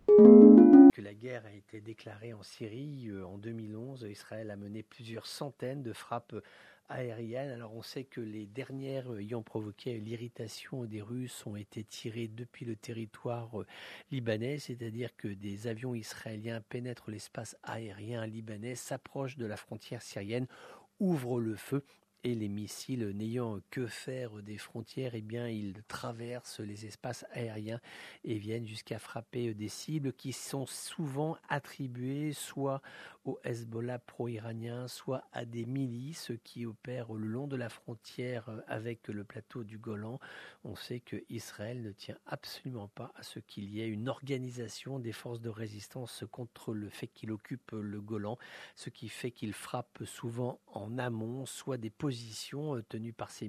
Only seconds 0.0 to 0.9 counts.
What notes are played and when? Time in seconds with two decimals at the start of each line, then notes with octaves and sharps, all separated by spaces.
0.09 G#4
0.18 A3
0.25 B3
0.42 D4
0.58 F4
0.73 C#4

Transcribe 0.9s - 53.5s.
que la guerre a été déclarée en Syrie euh, en 2011. Israël a mené plusieurs centaines de frappes aériennes. Alors on sait que les dernières ayant provoqué l'irritation des Russes ont été tirées depuis le territoire euh, libanais, c'est-à-dire que des avions israéliens pénètrent l'espace aérien libanais, s'approchent de la frontière syrienne ouvrent le feu et les missiles n'ayant que faire des frontières, eh bien, ils traversent les espaces aériens et viennent jusqu'à frapper des cibles qui sont souvent attribuées soit au Hezbollah pro-iranien, soit à des milices qui opèrent le long de la frontière avec le plateau du Golan. On sait que Israël ne tient absolument pas à ce qu'il y ait une organisation des forces de résistance contre le fait qu'il occupe le Golan, ce qui fait qu'il frappe souvent en amont, soit des positions euh, tenues par ces